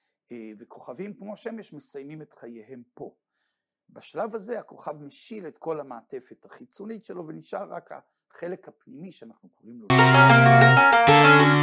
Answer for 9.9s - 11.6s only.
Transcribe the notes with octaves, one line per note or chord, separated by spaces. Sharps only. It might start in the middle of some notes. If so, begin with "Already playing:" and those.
Already playing: C3 F#4
A#4
C#4
A#3
F#4
A#4
C#4
A#3
D3 A4
C#4
F#4